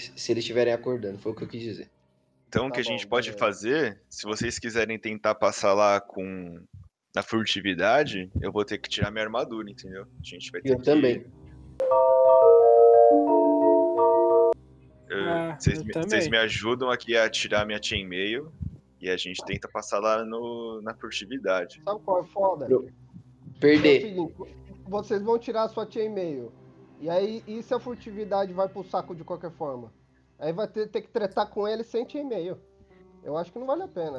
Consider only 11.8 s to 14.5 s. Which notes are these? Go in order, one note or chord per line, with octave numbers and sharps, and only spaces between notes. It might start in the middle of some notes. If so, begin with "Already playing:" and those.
Already playing: C5
E5 A#5 D6
C5
E5 A#5 D6
A#4
D5 F5
A#4
D5 F5
D4
F4 A4 E5 A#5
D4
F4 A4 E5 A#5
F4
A#4 E5 A#5 D6
F4
A#4 E5 A#5 D6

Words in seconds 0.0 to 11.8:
Se eles estiverem acordando, foi o que eu quis dizer. Então o Tá que a bom, gente pode beleza. fazer, se vocês quiserem tentar passar lá com na furtividade, eu vou ter que tirar minha armadura, entendeu? A gente vai ter Eu que- também.